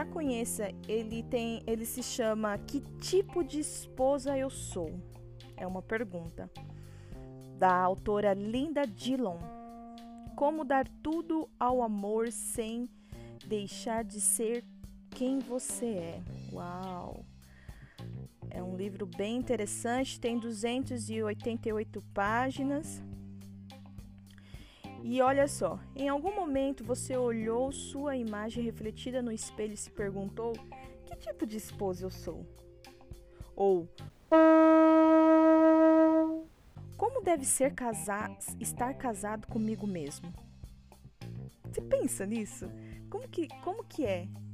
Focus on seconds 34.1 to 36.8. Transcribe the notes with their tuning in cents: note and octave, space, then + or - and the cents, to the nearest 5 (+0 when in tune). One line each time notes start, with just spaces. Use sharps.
D#4 +45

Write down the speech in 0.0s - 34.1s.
conheça. Ele tem, ele se chama Que tipo de esposa eu sou? É uma pergunta da autora Linda Dillon. Como dar tudo ao amor sem deixar de ser quem você é. Uau! É um livro bem interessante, tem 288 páginas. E olha só, em algum momento você olhou sua imagem refletida no espelho e se perguntou: que tipo de esposa eu sou? Ou